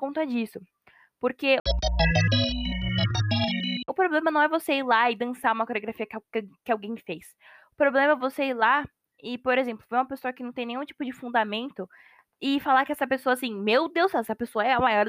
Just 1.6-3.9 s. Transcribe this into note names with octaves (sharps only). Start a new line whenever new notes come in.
A#1 C#5 E5
A#1 D#5 F#5
E3 E5 G#5
G#2 D#5 F#5
B3 C#5 E5
A#1
F#3
A#2
G#2 E5 G#5
G#2 F#5 A#5
A#3 E5 G#5
F#3
B3